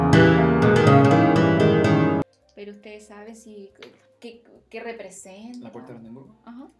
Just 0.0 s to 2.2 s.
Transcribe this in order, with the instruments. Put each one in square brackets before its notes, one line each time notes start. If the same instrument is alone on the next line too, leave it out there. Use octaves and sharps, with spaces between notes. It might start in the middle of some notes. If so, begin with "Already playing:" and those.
Already playing: [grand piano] E2 C#3 A#3
[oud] E3 [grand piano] G3
[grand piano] A#3
[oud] B2 [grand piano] G#3
[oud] D#3
[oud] C#3 [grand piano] C#4
[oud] C#3
[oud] D#3 [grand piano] E3
[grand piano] G2 [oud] E3
[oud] D#3 [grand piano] G#3
[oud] D#3 [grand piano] C#4